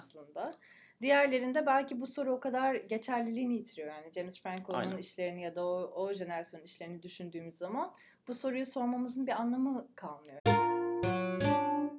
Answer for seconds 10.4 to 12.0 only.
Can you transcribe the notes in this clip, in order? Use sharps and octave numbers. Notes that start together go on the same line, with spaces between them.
F4 A#4
F#3
C#4 D4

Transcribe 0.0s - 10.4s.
aslında. Diğerlerinde belki bu soru o kadar geçerliliğini yitiriyor. Yani James Franco'nun işlerini ya da o, o jenerasyonun işlerini düşündüğümüz zaman bu soruyu sormamızın bir anlamı kalmıyor.